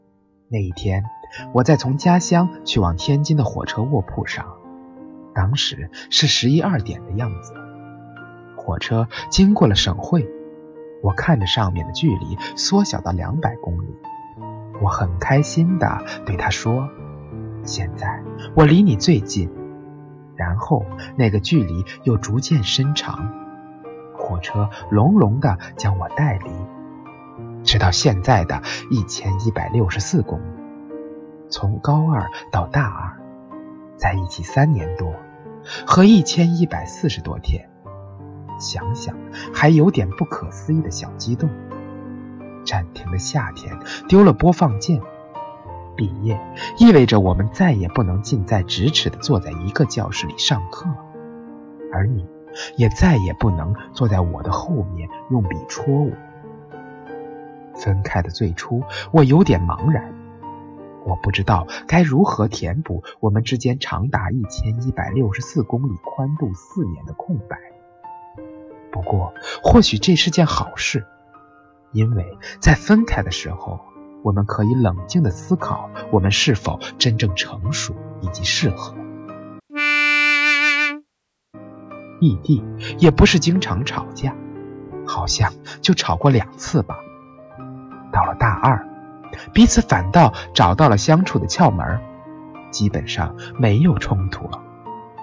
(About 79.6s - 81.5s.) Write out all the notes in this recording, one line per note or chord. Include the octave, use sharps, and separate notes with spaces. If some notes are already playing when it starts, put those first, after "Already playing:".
D4